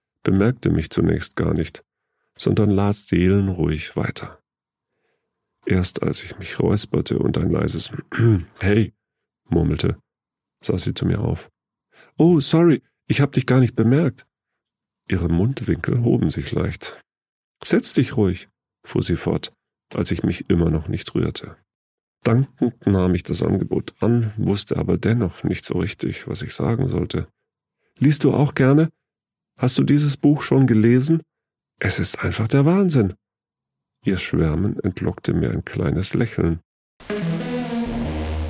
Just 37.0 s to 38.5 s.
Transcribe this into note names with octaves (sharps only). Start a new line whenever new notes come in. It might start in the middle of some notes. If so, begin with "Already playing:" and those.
G#3
E3
B3
A#3
D1
D#2
D#2